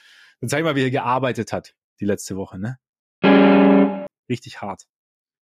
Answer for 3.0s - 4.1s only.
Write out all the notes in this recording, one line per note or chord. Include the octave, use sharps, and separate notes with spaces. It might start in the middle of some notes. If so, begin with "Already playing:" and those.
G3 C#4 G#4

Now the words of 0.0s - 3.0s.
dann zeig mal, wie er gearbeitet hat die letzte Woche, ne?